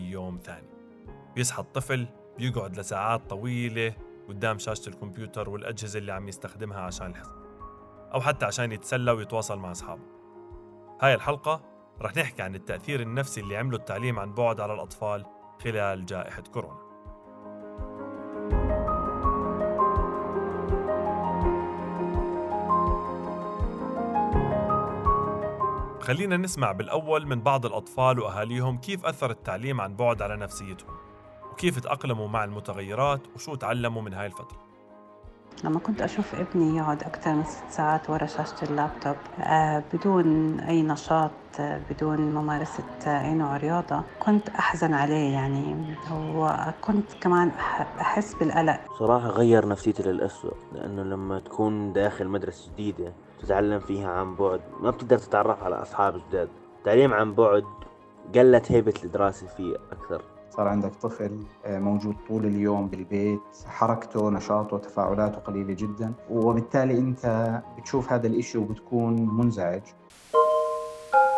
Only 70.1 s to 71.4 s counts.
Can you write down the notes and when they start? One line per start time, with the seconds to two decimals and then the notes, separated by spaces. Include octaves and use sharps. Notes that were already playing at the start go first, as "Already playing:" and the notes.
70.34 A#4 D#5 C6
71.13 C5 G#5 F6